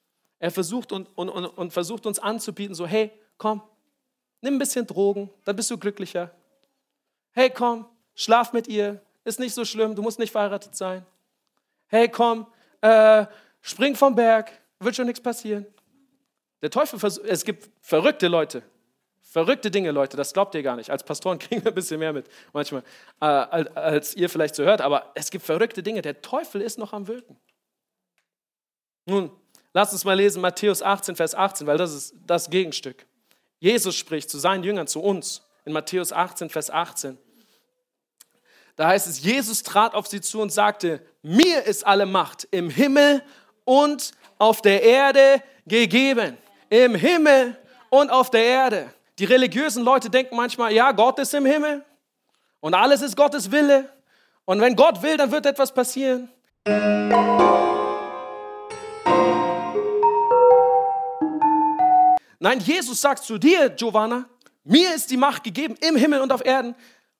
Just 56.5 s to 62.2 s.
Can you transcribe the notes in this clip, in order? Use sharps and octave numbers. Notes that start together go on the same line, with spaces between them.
G#2 G#3
A#4 F5 B5
F4 G#4 C5 D5 F#5
A4
D2 A#2 F3 C5 A#5
G#4
A#5
B4
G5
D#4
A5
F#5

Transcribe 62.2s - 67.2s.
Nein, Jesus sagt zu dir, Giovanna, mir ist die Macht gegeben im Himmel und auf Erden